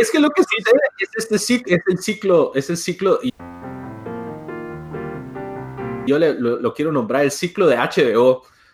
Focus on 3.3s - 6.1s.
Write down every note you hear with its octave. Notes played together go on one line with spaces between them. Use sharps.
F2
C3 G3 C4
A2
F3 A#3
D#3
A#3 F4
D#2
D3 G3 A#3 F4
C3
G3 D4 G4
C2
A#2 G3 C4 G4